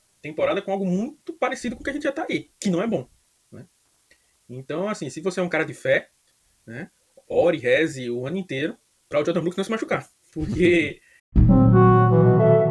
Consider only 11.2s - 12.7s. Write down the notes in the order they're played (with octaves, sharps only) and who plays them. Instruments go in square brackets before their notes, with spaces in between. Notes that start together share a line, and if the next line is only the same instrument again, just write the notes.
[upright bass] A#2 D#3
[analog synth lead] F#3 [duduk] C4
[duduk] F#4
E3
B2
[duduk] A4 [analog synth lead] E5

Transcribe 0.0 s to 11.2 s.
temporada com algo muito parecido com o que a gente já tá aí, que não é bom. Né? Então, assim, se você é um cara de fé, né, ore, reze o ano inteiro, para o Jordan Brooks não se machucar. Porque